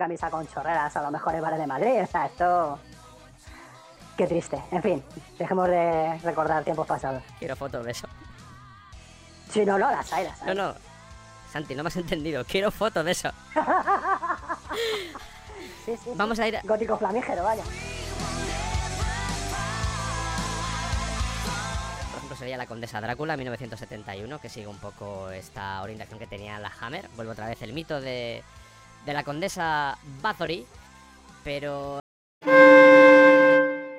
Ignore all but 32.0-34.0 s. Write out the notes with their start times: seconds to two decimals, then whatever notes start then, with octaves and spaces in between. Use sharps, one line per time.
32.47 D4 C5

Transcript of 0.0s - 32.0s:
camisa con chorreras a los mejores bares de Madrid. O sea, esto... Qué triste. En fin, dejemos de recordar tiempos pasados. Quiero fotos de eso. Si no, no, las hay, las hay. No, no. Santi, no me has entendido. Quiero fotos de eso. Sí, sí, Vamos a ir... Gótico flamígero, vaya. Por ejemplo, sería la Condesa Drácula, 1971, que sigue un poco esta orientación que tenía la Hammer. Vuelvo otra vez el mito de, de la Condesa Bathory. Pero